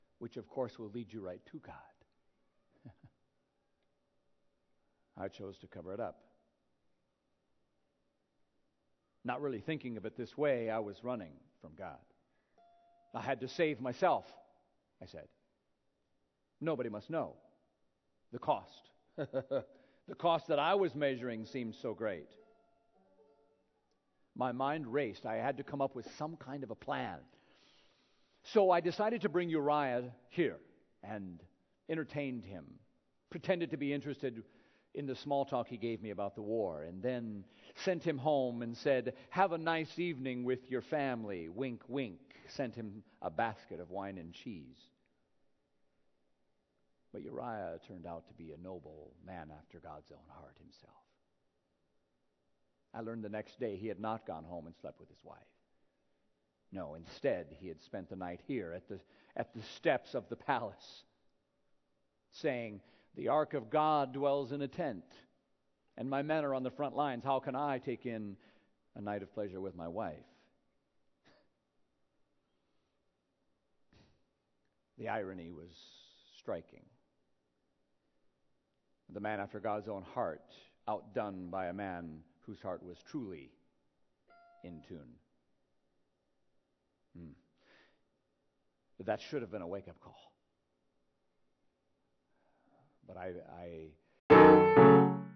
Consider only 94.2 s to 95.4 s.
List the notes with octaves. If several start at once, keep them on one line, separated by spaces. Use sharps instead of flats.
F#2 D#3 F#3 A4
C#3 F#3 A3